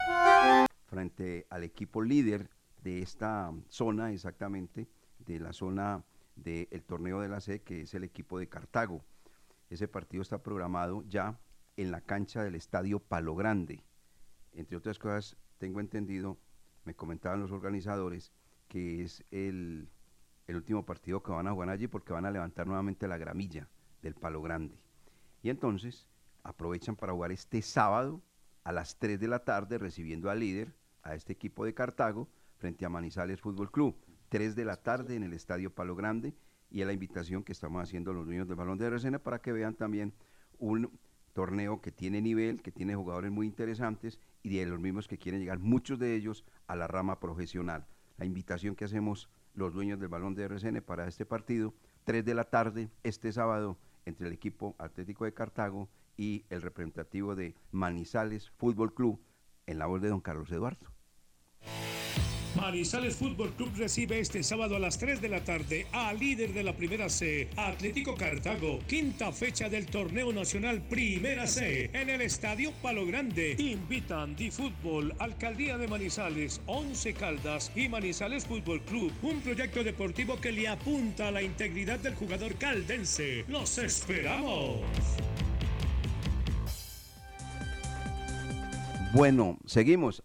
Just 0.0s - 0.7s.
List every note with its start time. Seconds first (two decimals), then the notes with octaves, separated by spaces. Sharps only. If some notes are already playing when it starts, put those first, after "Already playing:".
Already playing: F#5
0.08 F4
0.25 G4 G5
0.36 G#5
0.43 C4
0.48 A5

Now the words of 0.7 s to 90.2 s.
frente al equipo líder de esta zona, exactamente, de la zona del torneo de la C, que es el equipo de Cartago. Ese partido está programado ya en la cancha del Estadio Palo Grande. Entre otras cosas, tengo entendido, me comentaban los organizadores, que es el, el último partido que van a jugar allí porque van a levantar nuevamente la gramilla del Palo Grande. Y entonces aprovechan para jugar este sábado a las 3 de la tarde recibiendo al líder, a este equipo de Cartago, frente a Manizales Fútbol Club. 3 de la tarde en el Estadio Palo Grande y a la invitación que estamos haciendo los dueños del balón de RCN para que vean también un torneo que tiene nivel, que tiene jugadores muy interesantes y de los mismos que quieren llegar, muchos de ellos, a la rama profesional. La invitación que hacemos los dueños del balón de RCN para este partido, 3 de la tarde este sábado entre el equipo Atlético de Cartago y el representativo de Manizales Fútbol Club en la voz de don Carlos Eduardo. Manizales Fútbol Club recibe este sábado a las 3 de la tarde a líder de la Primera C, Atlético Cartago, quinta fecha del Torneo Nacional Primera C, en el Estadio Palo Grande. Invitan Di Fútbol, Alcaldía de Manizales, Once Caldas y Manizales Fútbol Club, un proyecto deportivo que le apunta a la integridad del jugador caldense. ¡Los esperamos! Bueno, seguimos.